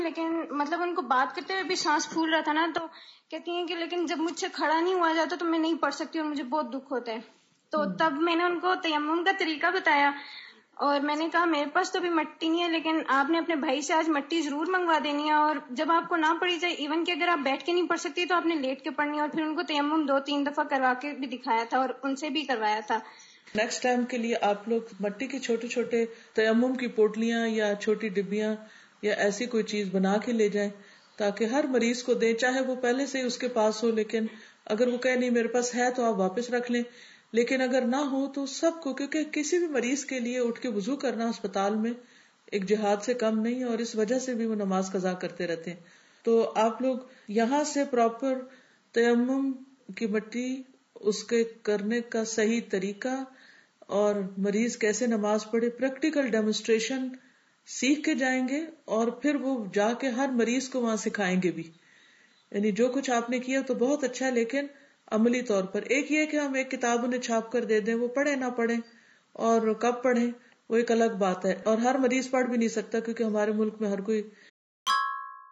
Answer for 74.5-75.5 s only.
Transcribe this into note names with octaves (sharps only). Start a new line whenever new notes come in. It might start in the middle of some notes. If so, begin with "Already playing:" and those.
C6 C#6 E6 G#6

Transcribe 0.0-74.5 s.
لیکن مطلب ان کو بات کرتے ہوئے بھی سانس پھول رہا تھا نا۔ تو کہتی ہیں کہ لیکن جب مجھ سے کھڑا نہیں ہوا جاتا تو میں نہیں پڑھ سکتی اور مجھے بہت دکھ ہوتا ہے۔ تو تب میں نے ان کو تیمم کا طریقہ بتایا۔ اور میں نے کہا میرے پاس تو بھی مٹی نہیں ہے، لیکن آپ نے اپنے بھائی سے آج مٹی ضرور منگوا دینی ہے اور جب آپ کو نہ پڑی جائے ایون کہ اگر آپ بیٹھ کے نہیں پڑھ سکتی تو آپ نے لیٹ کے پڑھنی ہے اور پھر ان کو تیمم دو تین دفعہ کروا کے بھی دکھایا تھا اور ان سے بھی کروایا تھا۔ نیکسٹ ٹائم کے لیے آپ لوگ مٹی کے چھوٹے چھوٹے تیمم کی پوٹلیاں یا چھوٹی ڈبیاں یا ایسی کوئی چیز بنا کے لے جائیں تاکہ ہر مریض کو دیں، چاہے وہ پہلے سے اس کے پاس ہو، لیکن اگر وہ کہ نہیں میرے پاس ہے تو آپ واپس رکھ لیں۔ لیکن اگر نہ ہو تو سب کو، کیونکہ کسی بھی مریض کے لیے اٹھ کے وضو کرنا اسپتال میں ایک جہاد سے کم نہیں اور اس وجہ سے بھی وہ نماز قزا کرتے رہتے ہیں۔ تو آپ لوگ یہاں سے پراپر تیمم کی مٹی اس کے کرنے کا صحیح طریقہ اور مریض کیسے نماز پڑھے پریکٹیکل ڈیمونسٹریشن سیکھ کے جائیں گے اور پھر وہ جا کے ہر مریض کو وہاں سکھائیں گے بھی۔ یعنی جو کچھ آپ نے کیا تو بہت اچھا ہے لیکن عملی طور پر۔ ایک یہ کہ ہم ایک کتاب انہیں چھاپ کر دے دیں، وہ پڑھے نہ پڑھے اور کب پڑھے وہ ایک الگ بات ہے۔ اور ہر مریض پڑھ بھی نہیں سکتا کیونکہ ہمارے ملک میں ہر کوئی